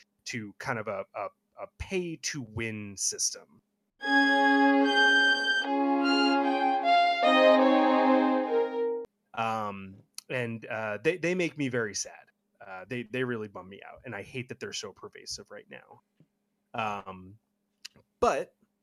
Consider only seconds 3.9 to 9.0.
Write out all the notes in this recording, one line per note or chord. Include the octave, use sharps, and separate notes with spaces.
C#4 G#4 G#6
G6
C#4 F4 G#4
F6
G5
F5
C4 D#4 G#4 D#5
C#5
C5
A#4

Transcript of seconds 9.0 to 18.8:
Um, and uh, they, they make me very sad. Uh, they, they really bum me out. And I hate that they're so pervasive right now. Um, but